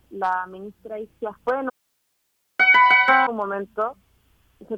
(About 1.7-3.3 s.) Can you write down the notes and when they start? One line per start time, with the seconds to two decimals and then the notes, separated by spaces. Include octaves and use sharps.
2.59 F#5
2.74 B5
2.90 F#5
3.08 C4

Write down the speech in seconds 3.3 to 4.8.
un momento se